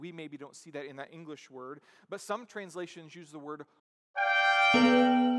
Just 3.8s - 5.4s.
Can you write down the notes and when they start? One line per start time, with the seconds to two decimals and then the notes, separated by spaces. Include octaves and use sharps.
4.17 D5 F5 G5
4.74 B3 B4 F#7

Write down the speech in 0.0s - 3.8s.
We maybe don't see that in that English word, but some translations use the word